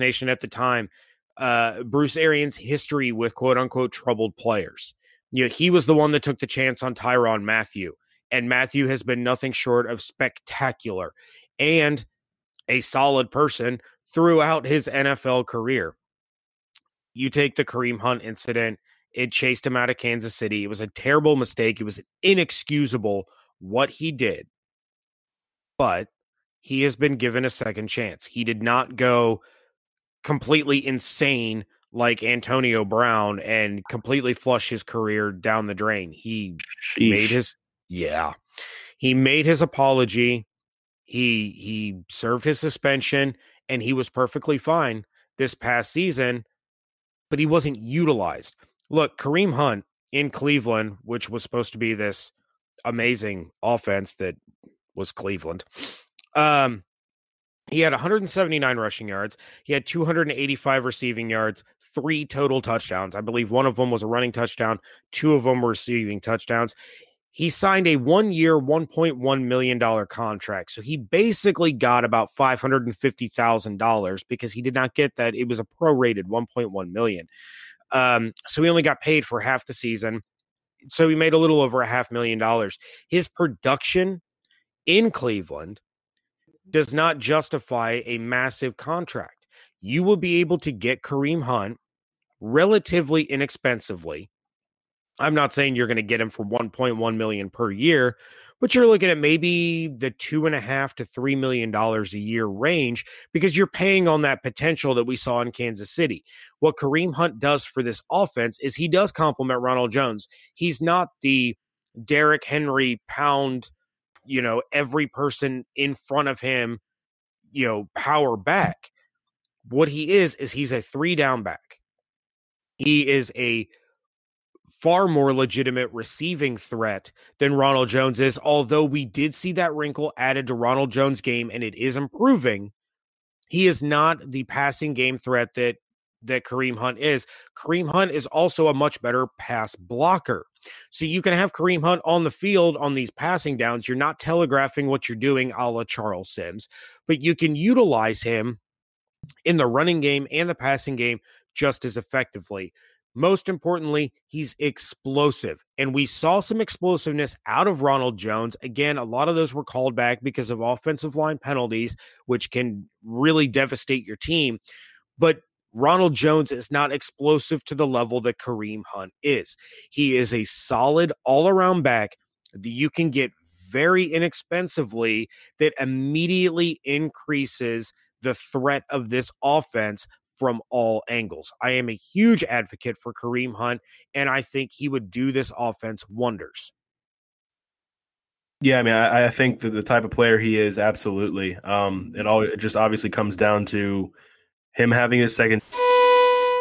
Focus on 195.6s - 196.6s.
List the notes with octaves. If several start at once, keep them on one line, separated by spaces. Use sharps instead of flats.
B4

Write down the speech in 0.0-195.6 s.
Nation at the time uh, Bruce Arians' history with quote unquote troubled players. You know, he was the one that took the chance on Tyrann Mathieu and Mathieu has been nothing short of spectacular and a solid person throughout his NFL career. You take the Kareem Hunt incident, it chased him out of Kansas City. It was a terrible mistake. It was inexcusable what he did. But he has been given a second chance. He did not go completely insane like Antonio Brown and completely flush his career down the drain. He Sheesh. made his yeah. He made his apology. He he served his suspension and he was perfectly fine this past season, but he wasn't utilized. Look, Kareem Hunt in Cleveland, which was supposed to be this amazing offense that was Cleveland. Um he had 179 rushing yards. He had 285 receiving yards, three total touchdowns. I believe one of them was a running touchdown, two of them were receiving touchdowns he signed a one year, $1.1 million contract. So he basically got about $550,000 because he did not get that. It was a prorated 1.1 million. Um, so he only got paid for half the season. So he made a little over a half million dollars. His production in Cleveland does not justify a massive contract. You will be able to get Kareem Hunt relatively inexpensively I'm not saying you're going to get him for 1.1 million per year, but you're looking at maybe the two and a half to three million dollars a year range because you're paying on that potential that we saw in Kansas City. What Kareem Hunt does for this offense is he does complement Ronald Jones. He's not the Derrick Henry pound, you know, every person in front of him, you know, power back. What he is, is he's a three down back. He is a far more legitimate receiving threat than Ronald Jones is. Although we did see that wrinkle added to Ronald Jones' game and it is improving, he is not the passing game threat that that Kareem Hunt is. Kareem Hunt is also a much better pass blocker. So you can have Kareem Hunt on the field on these passing downs. You're not telegraphing what you're doing a la Charles Sims, but you can utilize him in the running game and the passing game just as effectively. Most importantly, he's explosive. And we saw some explosiveness out of Ronald Jones. Again, a lot of those were called back because of offensive line penalties, which can really devastate your team. But Ronald Jones is not explosive to the level that Kareem Hunt is. He is a solid all around back that you can get very inexpensively that immediately increases the threat of this offense from all angles. I am a huge advocate for Kareem Hunt, and I think he would do this offense wonders. Yeah, I mean, I, I think that the type of player he is, absolutely. Um, it all it just obviously comes down to him having his second